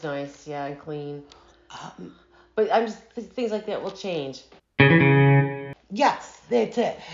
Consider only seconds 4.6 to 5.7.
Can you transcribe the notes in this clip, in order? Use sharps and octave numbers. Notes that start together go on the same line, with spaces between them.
C#3
E3
C#3